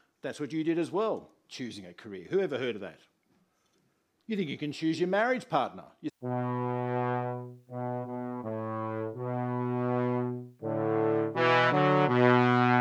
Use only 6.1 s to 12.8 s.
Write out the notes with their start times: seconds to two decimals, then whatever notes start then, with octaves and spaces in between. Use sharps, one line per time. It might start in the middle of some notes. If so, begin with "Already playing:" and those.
6.24 B2
7.70 B2
8.06 B2
8.43 A2
9.16 B2
10.62 A2 D3
11.35 B2 E3
11.72 D3 F#3
12.08 B2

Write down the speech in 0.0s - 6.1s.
that's what you did as well, choosing a career. Who ever heard of that? You think you can choose your marriage partner, your